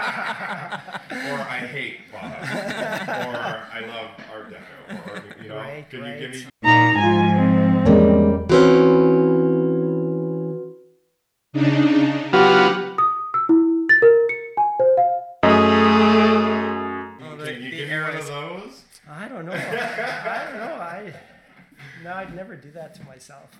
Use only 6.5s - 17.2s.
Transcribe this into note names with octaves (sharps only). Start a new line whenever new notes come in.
A#2 D#4 A#5
G#2 F3 F4 G#5
C4
E2 G3 G#3 A#3 C#4
E3 C4 C#4 F4 F#4 B4
C#3 D4 D#4
F#3 B3 F4 G4 F#5
D#6
E6
E4
A6
A#4
C#7
G#5
C5
F5
F#2 A3 G#4 D#5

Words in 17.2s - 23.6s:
Oh, can you give me one of those? I don't know. I don't know. I no, I'd never do that to myself.